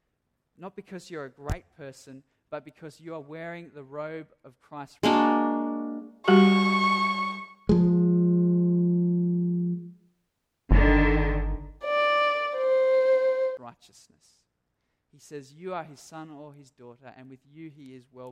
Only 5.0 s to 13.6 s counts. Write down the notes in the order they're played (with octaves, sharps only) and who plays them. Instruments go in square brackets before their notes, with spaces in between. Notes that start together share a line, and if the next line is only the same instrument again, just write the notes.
[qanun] G#3 A#3 D4 F#4
[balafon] G3 F#4 G4 [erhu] C#6
[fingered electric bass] F3 G#3
[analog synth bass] G1 [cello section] D3 D#3
[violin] D5
C5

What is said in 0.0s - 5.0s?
Not because you're a great person, but because you are wearing the robe of Christ's